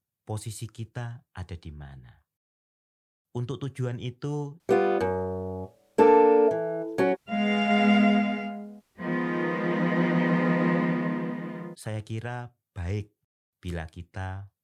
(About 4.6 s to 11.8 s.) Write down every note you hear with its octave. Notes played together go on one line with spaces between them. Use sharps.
G3 B3 F4
F#2
A#3 D4 A4
E3
F#3 C#4 F#4
G#3 B3 F5
D#3 F3 G#3 B3 D#4 F4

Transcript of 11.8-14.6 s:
saya kira baik bila kita